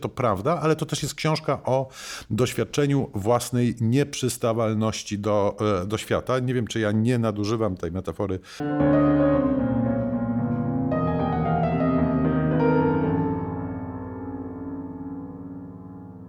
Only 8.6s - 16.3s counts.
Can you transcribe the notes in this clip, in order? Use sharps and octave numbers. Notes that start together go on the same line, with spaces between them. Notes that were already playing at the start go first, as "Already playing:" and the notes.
Already playing: D3
C5
D2 C#5
D#5
C#3
C#5
C2 C5
A#2
B1 C#5
A#2
G1
F2
E1 D#5
G#5
D#2 G5
F#5
E2 F5
E5
C3
D#5
D#2
D#3
G#1 B4
A#4
A4
F#2 A#4
A1 A4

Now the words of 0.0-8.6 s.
To prawda, ale to też jest książka o doświadczeniu własnej nieprzystawalności do, e, do świata. Nie wiem, czy ja nie nadużywam tej metafory